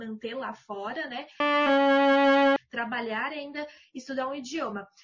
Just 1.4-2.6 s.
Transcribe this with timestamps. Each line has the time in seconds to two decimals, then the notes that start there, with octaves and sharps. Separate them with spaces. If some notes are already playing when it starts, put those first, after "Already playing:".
Already playing: D4
1.66 C#4